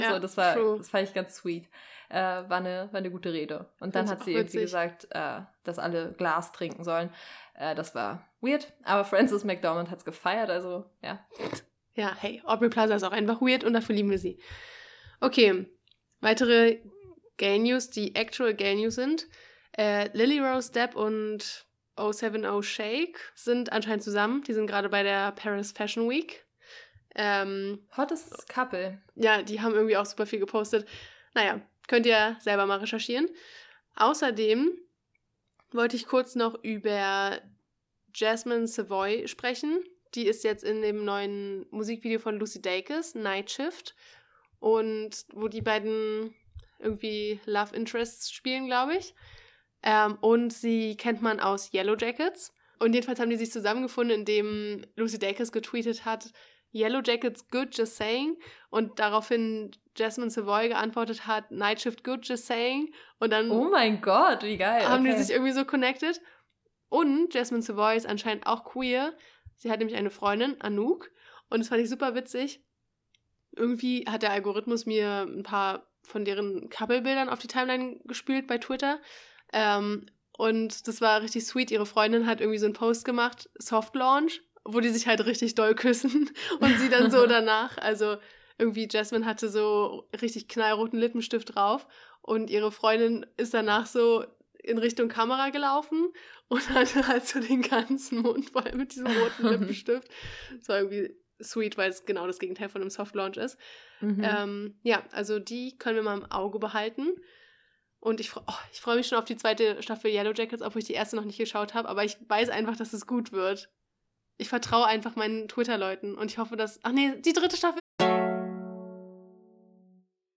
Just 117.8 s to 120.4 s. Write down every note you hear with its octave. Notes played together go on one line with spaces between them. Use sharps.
F#3 A3 E5 F5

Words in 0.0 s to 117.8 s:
ja, so. Das war, true. das fand ich ganz sweet. Äh, war, eine, war eine gute Rede. Und dann hat sie irgendwie witzig. gesagt, äh, dass alle Glas trinken sollen. Äh, das war weird, aber Frances McDormand hat's gefeiert, also ja. Ja, hey, Aubrey Plaza ist auch einfach weird und dafür lieben wir sie. Okay, weitere Gay News, die actual Gay News sind. Äh, Lily Rose Depp und 070 Shake sind anscheinend zusammen. Die sind gerade bei der Paris Fashion Week. Ähm, Hottest Couple. ja, die haben irgendwie auch super viel gepostet. Naja, könnt ihr selber mal recherchieren. Außerdem wollte ich kurz noch über Jasmine Savoy sprechen. Die ist jetzt in dem neuen Musikvideo von Lucy Dacus, Night Shift. Und wo die beiden irgendwie Love Interests spielen, glaube ich. Ähm, und sie kennt man aus Yellow Jackets. Und jedenfalls haben die sich zusammengefunden, indem Lucy Dacus getweetet hat, Yellow Jackets good, just saying. Und daraufhin Jasmine Savoy geantwortet hat, Night Shift good, just saying. Und dann Oh mein Gott, wie geil. haben okay. die sich irgendwie so connected. Und Jasmine Savoy ist anscheinend auch queer. Sie hat nämlich eine Freundin, Anouk. Und das fand ich super witzig. Irgendwie hat der Algorithmus mir ein paar von deren Couple-Bildern auf die Timeline gespült bei Twitter. Ähm, und das war richtig sweet. Ihre Freundin hat irgendwie so einen Post gemacht, Soft Launch, wo die sich halt richtig doll küssen. Und sie dann so danach, also irgendwie Jasmine hatte so richtig knallroten Lippenstift drauf. Und ihre Freundin ist danach so in Richtung Kamera gelaufen und hatte halt so den ganzen Mund voll mit diesem roten Lippenstift. Das war irgendwie sweet, weil es genau das Gegenteil von einem Soft Launch ist. Mhm. Ähm, ja, also die können wir mal im Auge behalten. Und ich, oh, ich freue mich schon auf die zweite Staffel Yellow Jackets, obwohl ich die erste noch nicht geschaut habe. Aber ich weiß einfach, dass es gut wird. Ich vertraue einfach meinen Twitter-Leuten und ich hoffe, dass. Ach nee, die dritte Staffel